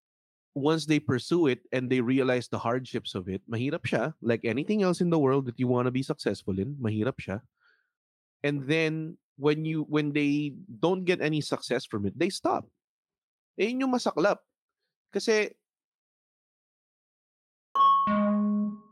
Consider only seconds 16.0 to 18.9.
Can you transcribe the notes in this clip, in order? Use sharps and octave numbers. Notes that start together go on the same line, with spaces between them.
C#6
G#3